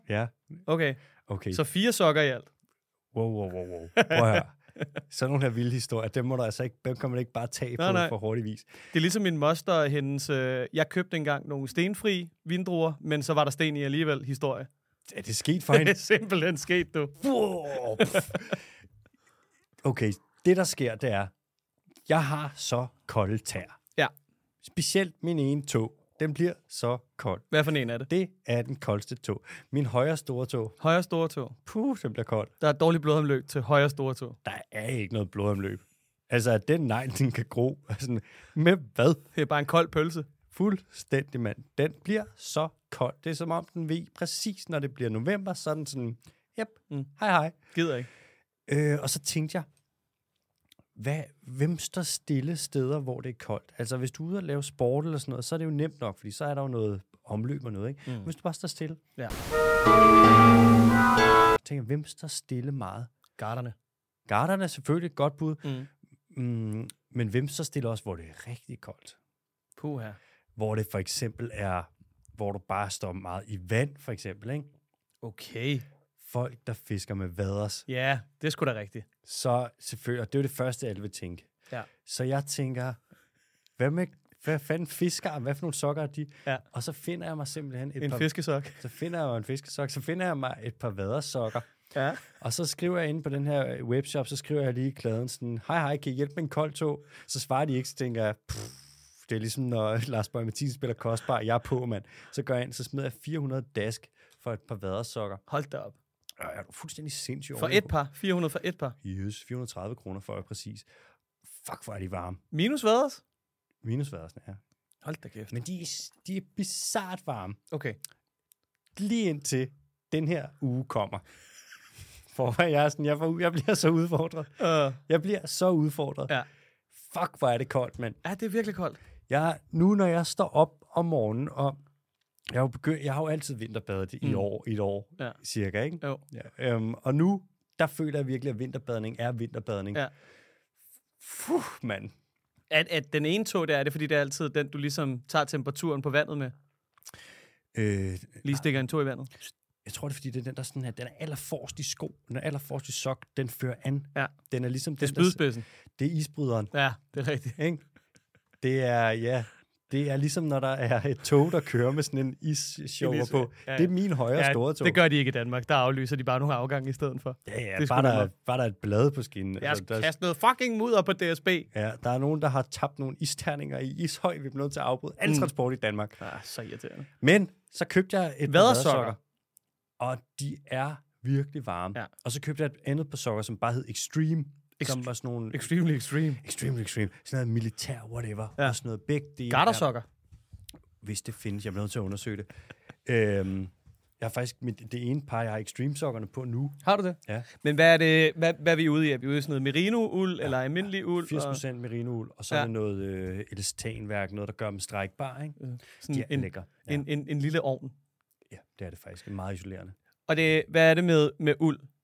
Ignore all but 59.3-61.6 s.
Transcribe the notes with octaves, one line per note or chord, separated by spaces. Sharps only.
A#4 D#5
A3 E4 G#4 D6
A2 A#3 G4
B3 C4 B4
B3 C#4 E4 A4